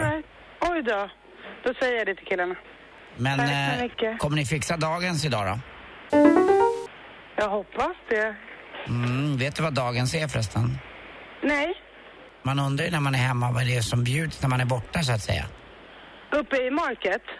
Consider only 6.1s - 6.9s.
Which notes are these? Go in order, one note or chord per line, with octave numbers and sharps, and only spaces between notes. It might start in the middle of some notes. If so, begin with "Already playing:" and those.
D4
E4
F#4
G4
A#4